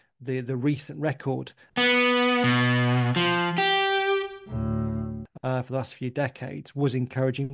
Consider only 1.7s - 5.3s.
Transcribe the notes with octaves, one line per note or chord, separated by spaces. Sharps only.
B3
B2
F3
G4
D2 A2